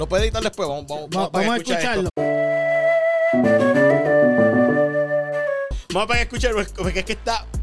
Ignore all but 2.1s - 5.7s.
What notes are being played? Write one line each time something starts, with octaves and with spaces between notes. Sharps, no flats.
D3 E5
B2
A2 D5
B2 C#5
C#3 D5
D3 E5
D3 D5
B2
A2
B2
D3
D5
C#5